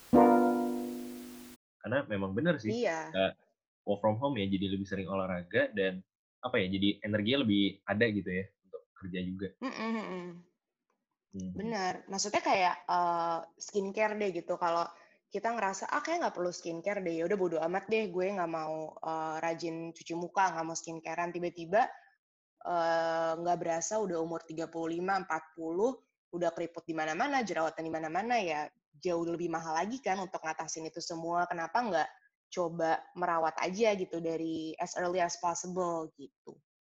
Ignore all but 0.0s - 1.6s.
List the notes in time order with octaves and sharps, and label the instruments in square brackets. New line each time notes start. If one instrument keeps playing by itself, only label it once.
[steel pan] B3 D4 F4 A#4